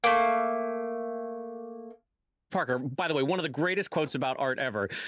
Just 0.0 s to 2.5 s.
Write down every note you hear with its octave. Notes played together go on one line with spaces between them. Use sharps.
A3 A#3